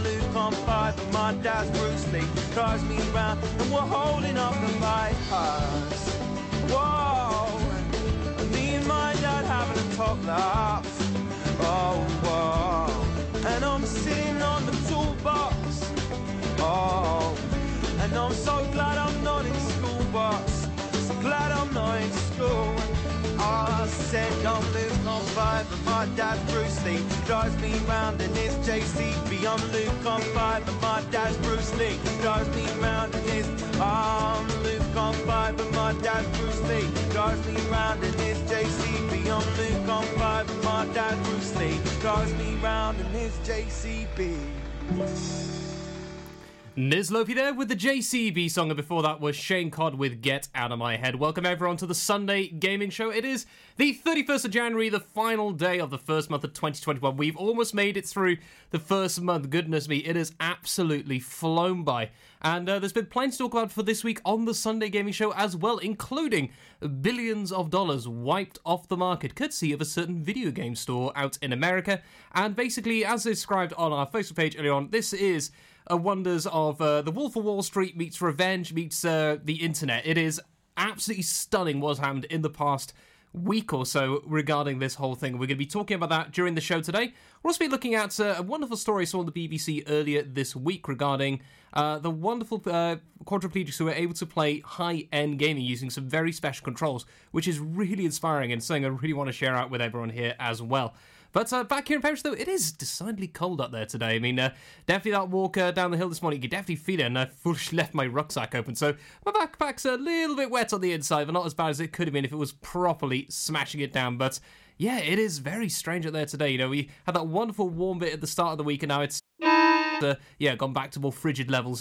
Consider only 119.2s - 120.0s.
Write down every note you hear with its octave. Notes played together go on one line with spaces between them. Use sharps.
D#4 E4 A5